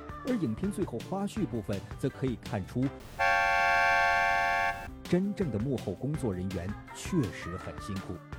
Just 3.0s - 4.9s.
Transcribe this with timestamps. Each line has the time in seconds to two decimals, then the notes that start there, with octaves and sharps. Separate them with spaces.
3.19 C#5 F5 G5 A5